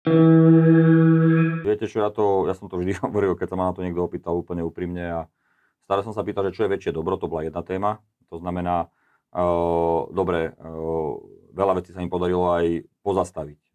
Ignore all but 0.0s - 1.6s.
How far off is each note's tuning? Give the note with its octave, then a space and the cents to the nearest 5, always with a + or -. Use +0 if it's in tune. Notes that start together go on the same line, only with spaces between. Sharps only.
E3 -25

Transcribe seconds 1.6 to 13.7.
Viete čo, ja, to, ja som to vždy hovoril, keď sa ma na to niekto opýtal úplne úprimne a Stále som sa pýtal, že čo je väčšie dobro, to bola jedna téma. To znamená, uh, dobre, uh, veľa vecí sa im podarilo aj pozastaviť.